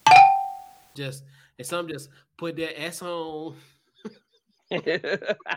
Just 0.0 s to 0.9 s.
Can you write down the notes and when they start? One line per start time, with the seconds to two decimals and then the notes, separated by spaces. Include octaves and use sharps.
0.07 A5
0.11 F#5
0.16 G5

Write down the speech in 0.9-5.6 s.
just and some just put their S on.